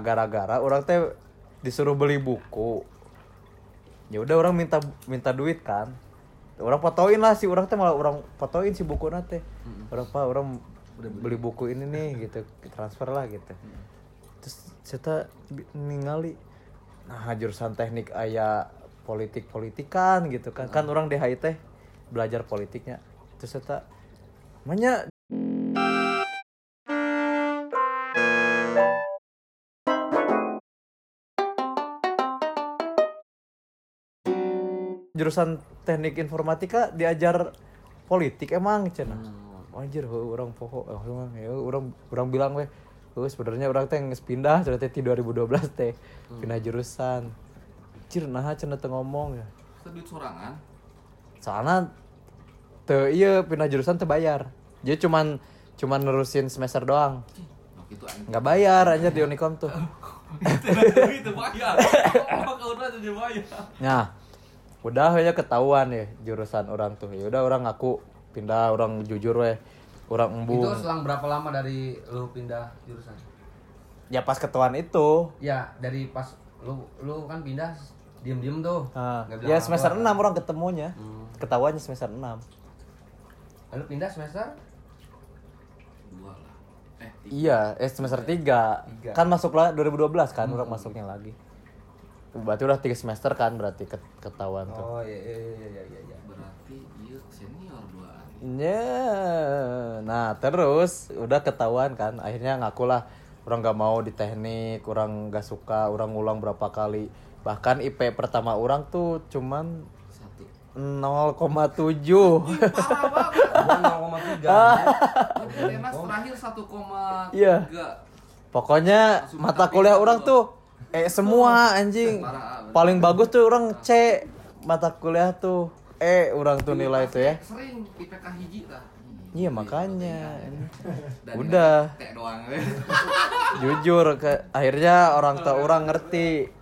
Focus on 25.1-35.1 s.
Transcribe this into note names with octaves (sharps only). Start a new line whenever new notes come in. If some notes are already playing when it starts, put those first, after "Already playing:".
F1
G4 F5 G5 E6
A#3 D4
C4 B4 C5 C6
A#2 E3 G#5
D5 G5 A5 B5
C4 D#4 C5 E5 B5
D4 D#4 F4 A4 B4 C#5
A3 C4 E4 F#4 G#4
G4
C4
D4
F#4
C4
D#4
D4
E4
D#5
F#3 G3 C4 D4 F#4